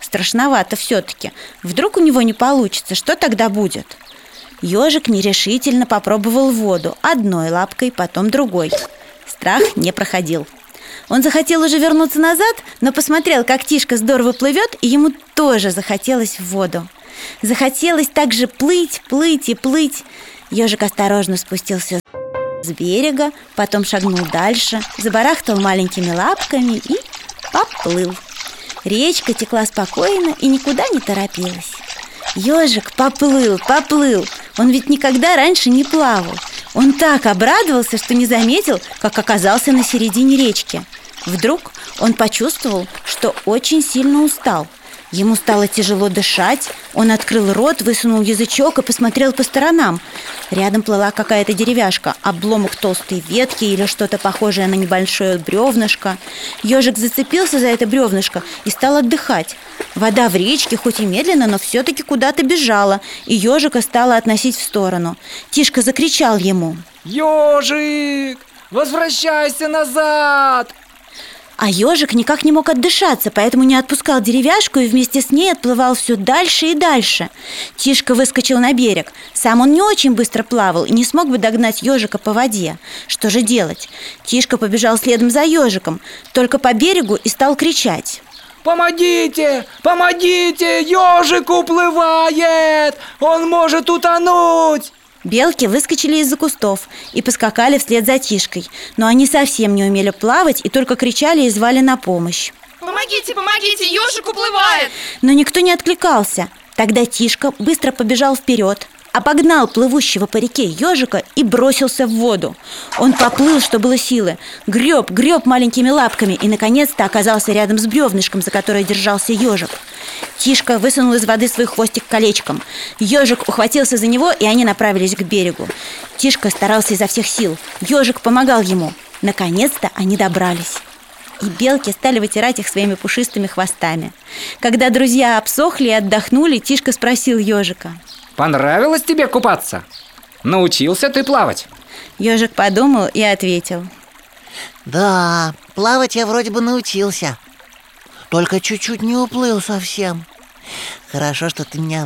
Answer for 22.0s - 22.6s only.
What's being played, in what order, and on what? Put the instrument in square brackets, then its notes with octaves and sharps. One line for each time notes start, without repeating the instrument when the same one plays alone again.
[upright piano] C5
C5